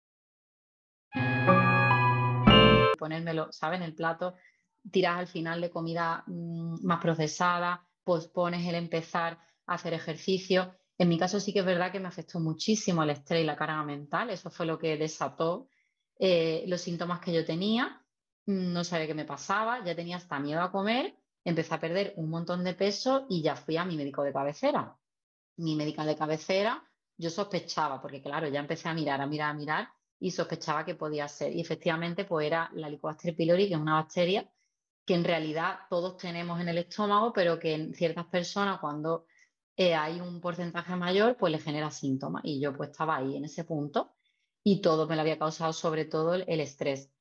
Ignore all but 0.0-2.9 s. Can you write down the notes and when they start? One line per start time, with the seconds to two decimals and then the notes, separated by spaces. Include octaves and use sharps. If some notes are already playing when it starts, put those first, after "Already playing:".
1.16 B2 C4 G#5
1.47 F#3 D6
1.91 B5
2.47 A1 G#3 A3 A4 C5 D5 E6 F7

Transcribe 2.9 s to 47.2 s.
ponérmelo, ¿sabes? En el plato, tiras al final de comida mm, más procesada, pospones el empezar a hacer ejercicio en mi caso sí que es verdad que me afectó muchísimo el estrés y la carga mental, eso fue lo que desató eh, los síntomas que yo tenía, mm, no sabía qué me pasaba, ya tenía hasta miedo a comer, empecé a perder un montón de peso y ya fui a mi médico de cabecera. Mi médica de cabecera, yo sospechaba, porque claro, ya empecé a mirar, a mirar, a mirar y sospechaba que podía ser. Y efectivamente, pues era la Helicobacter pylori, que es una bacteria que en realidad todos tenemos en el estómago, pero que en ciertas personas cuando eh, hay un porcentaje mayor, pues le genera síntomas. Y yo pues estaba ahí en ese punto y todo me lo había causado sobre todo el, estrés.